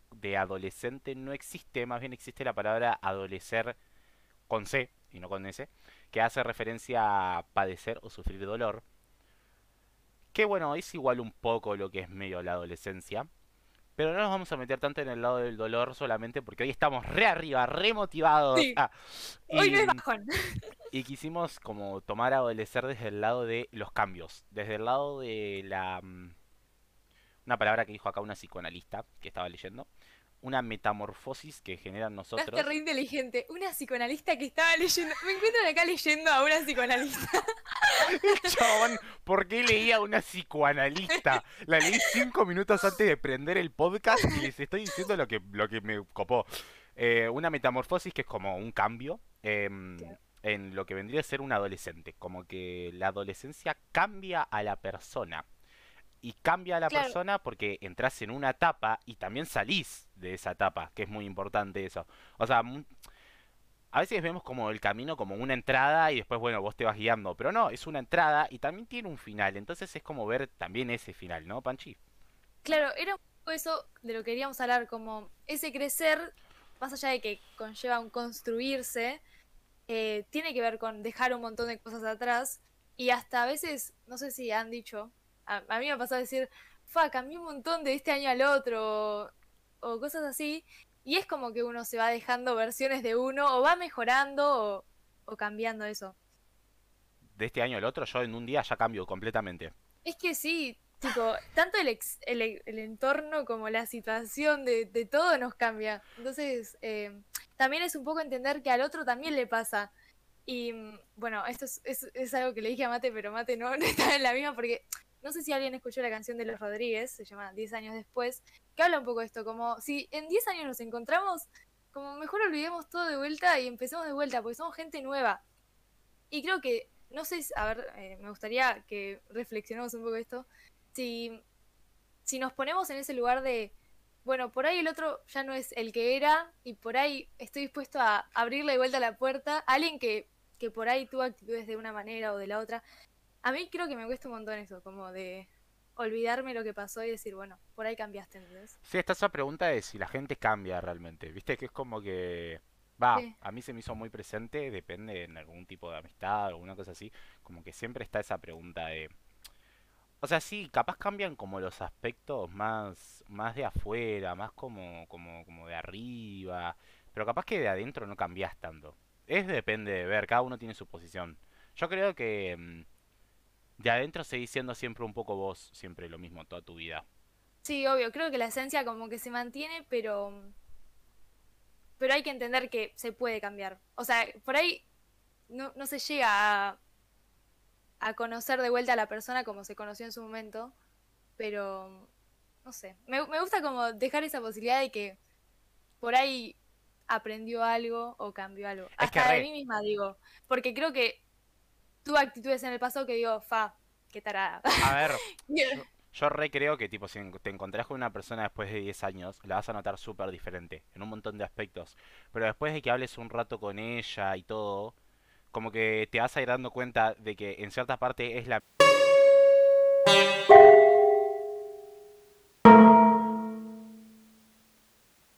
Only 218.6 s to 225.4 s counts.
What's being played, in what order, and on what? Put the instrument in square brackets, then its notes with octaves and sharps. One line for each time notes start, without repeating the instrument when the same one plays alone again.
[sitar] C#5
G3
[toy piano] G4 G#4 E5 F5 G5
[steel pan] A3 A#4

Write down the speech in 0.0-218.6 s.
de adolescente no existe, más bien existe la palabra adolecer con C y no con S, que hace referencia a padecer o sufrir dolor. Que bueno, es igual un poco lo que es medio la adolescencia. Pero no nos vamos a meter tanto en el lado del dolor solamente porque hoy estamos re arriba, re motivados. Ah, hoy no es bajón. Y quisimos como tomar a adolecer desde el lado de los cambios, desde el lado de la... Mm, una palabra que dijo acá una psicoanalista que estaba leyendo, una metamorfosis que generan nosotros. Estás re inteligente. Una psicoanalista que estaba leyendo. Me encuentro acá leyendo a una psicoanalista. Chabón, ¿por qué leía a una psicoanalista? La leí cinco minutos antes de prender el podcast y les estoy diciendo lo que, lo que me copó. Eh, una metamorfosis que es como un cambio. Em, en lo que vendría a ser un adolescente, como que la adolescencia cambia a la persona y cambia a la persona porque entras en una etapa y también salís de esa etapa, que es muy importante eso. O sea, a veces vemos como el camino como una entrada y después, bueno, vos te vas guiando, pero no, es una entrada y también tiene un final, entonces es como ver también ese final, ¿no, Panchi? Claro, era un poco eso de lo que queríamos hablar, como ese crecer, más allá de que conlleva un construirse, eh, tiene que ver con dejar un montón de cosas atrás y hasta a veces, no sé si han dicho, a, mí me ha pasado a decir, fa, cambié un montón de este año al otro, o, cosas así, y es como que uno se va dejando versiones de uno, o va mejorando, o, cambiando eso. De este año al otro, yo en un día ya cambio completamente. Es que sí, tipo, tanto el, el, entorno como la situación de, de todo nos cambia. Entonces, eh, también es un poco entender que al otro también le pasa. Y mm, bueno, esto es, es, es, algo que le dije a Mate, pero Mate no, no está en la misma porque no sé si alguien escuchó la canción de Los Rodríguez, se llama 10 años después, que habla un poco de esto, como si en 10 años nos encontramos, como mejor olvidemos todo de vuelta y empecemos de vuelta, porque somos gente nueva. Y creo que, no sé, a ver, eh, me gustaría que reflexionemos un poco esto, si, si nos ponemos en ese lugar de, bueno, por ahí el otro ya no es el que era y por ahí estoy dispuesto a abrirle de vuelta la puerta a alguien que, que por ahí tuvo actitudes de una manera o de la otra. A mí creo que me cuesta un montón eso, como de olvidarme lo que pasó y decir, bueno, por ahí cambiaste, ¿entendés? Sí, está esa pregunta de si la gente cambia realmente. Viste que es como que... Va, a mí se me hizo muy presente, depende en algún tipo de amistad o alguna cosa así, como que siempre está esa pregunta de... O sea, sí, capaz cambian como los aspectos más, más de afuera, más como, como, como de arriba, pero capaz que de adentro no cambias tanto. Es depende de ver, cada uno tiene su posición. Yo creo que mm, de adentro seguís siendo siempre un poco vos, siempre lo mismo toda tu vida. Sí, obvio, creo que la esencia como que se mantiene, pero pero hay que entender que se puede cambiar. O sea, por ahí no, no se llega a, a conocer de vuelta a la persona como se conoció en su momento, pero no sé, me, me gusta como dejar esa posibilidad de que por ahí aprendió algo o cambió algo. Es que Hasta de re- mí misma digo, porque creo que tuve actitudes en el pasado que digo, fa, qué tarada. A ver, yo re creo que tipo si te encontrás con una persona después de 10 años, la vas a notar súper diferente en un montón de aspectos. Pero después de que hables un rato con ella y todo, como que te vas a ir dando cuenta de que en cierta parte es la